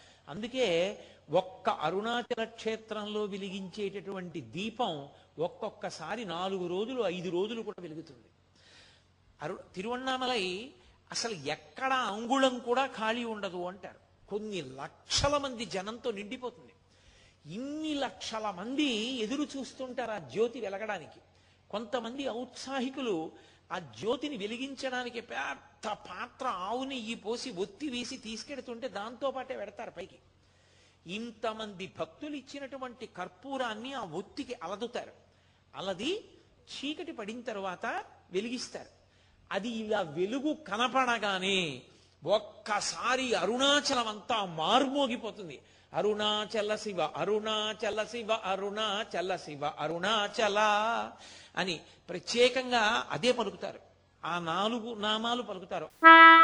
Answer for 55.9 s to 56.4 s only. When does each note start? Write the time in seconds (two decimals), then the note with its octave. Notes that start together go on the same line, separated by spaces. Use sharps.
56.05 E4